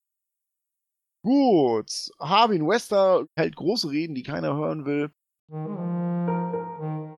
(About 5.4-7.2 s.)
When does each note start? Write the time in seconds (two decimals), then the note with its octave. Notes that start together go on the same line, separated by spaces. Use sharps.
5.51 D#3
5.67 G#3
5.77 F3
6.28 A#4
6.53 A#4
6.79 D#3